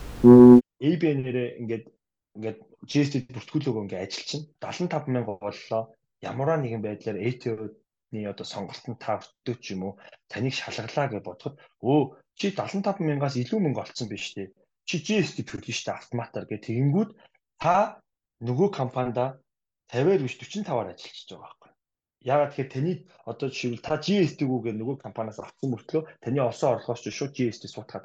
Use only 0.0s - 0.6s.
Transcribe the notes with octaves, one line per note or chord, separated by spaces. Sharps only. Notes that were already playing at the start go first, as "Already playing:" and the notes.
B2